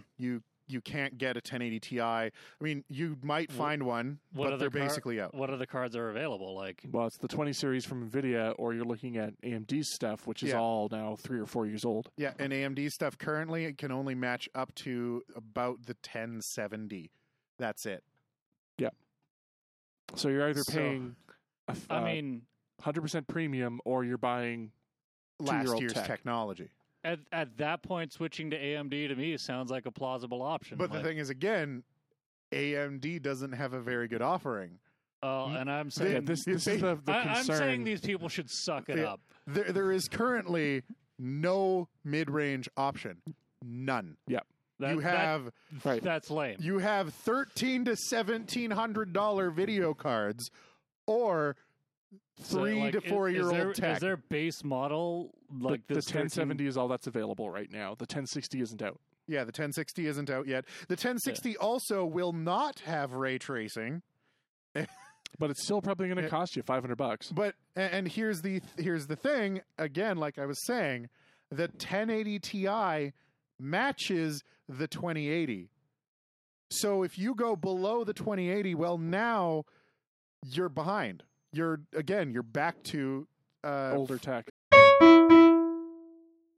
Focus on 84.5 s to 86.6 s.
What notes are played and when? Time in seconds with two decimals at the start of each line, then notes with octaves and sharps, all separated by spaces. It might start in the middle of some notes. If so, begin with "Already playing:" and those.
84.72 C#5
85.01 E4
85.30 E4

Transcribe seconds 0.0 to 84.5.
You you can't get a 1080 Ti. I mean, you might find one, what but they're car- basically out. What other cards are available? Like Well, it's the 20 series from Nvidia, or you're looking at AMD stuff, which is Yeah. all now three or four years old. Yeah, and AMD stuff currently it can only match up to about the 1070. That's it. Yeah. So you're either So- paying, a, I uh, mean, 100% premium, or you're buying. Last year's tech. technology. At at that point, switching to AMD to me sounds like a plausible option. But the thing is, again, AMD doesn't have a very good offering. oh, and I'm saying Yeah, this this is the, the I, I'm saying these people should suck it Yeah. up. There, there is currently no mid-range option. None. That, you that- have right. that's lame. you have thirteen to seventeen hundred dollar video cards, or So, three like, to four is year there- old tech. Is their base model like the, the this 13 1070 is all that's available right now. The 1060 isn't out. yeah, the 1060 isn't out yet. The 1060 also will not have ray tracing. But it's still probably going to eh, cost you 500 bucks. But and and here's the here's the thing again, like I was saying, the 1080 Ti matches the 2080. So if you go below the 2080, well now you're behind. You're again, you're back to uh, Older tech.